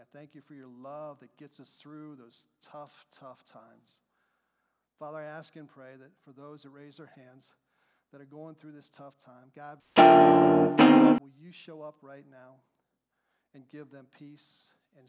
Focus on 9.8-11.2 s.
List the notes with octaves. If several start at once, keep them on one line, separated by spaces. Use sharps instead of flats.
F#2 D3 F4 A#4 E5 G5
B2 D#3 C4